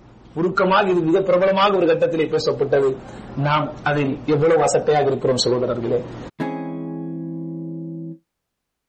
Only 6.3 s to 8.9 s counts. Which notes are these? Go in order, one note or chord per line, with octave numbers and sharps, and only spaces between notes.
E3 G#3 C4 C#4 G#4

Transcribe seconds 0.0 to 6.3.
உருக்கமாக இது மிக பிரபலமாக ஒரு கட்டத்திலே பேசப்பட்டது. நாம் அதில் எவ்வளவு அசட்டையாக இருக்கிறோம் சகோதரர்களே?